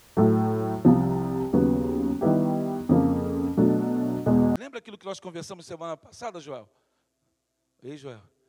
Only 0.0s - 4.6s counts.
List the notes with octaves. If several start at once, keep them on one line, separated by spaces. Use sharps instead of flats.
A2 F#3 A3
C2 C3 F3
D#2 C#3 F#3 B3
D#3 G3 B3 E4 G4
F2 C#3 F3 A#3
B2 F#3 A3 D4
E2 B2 G#3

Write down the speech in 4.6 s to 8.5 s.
Lembra aquilo que nós conversamos semana passada, Joel? Ei, Joel.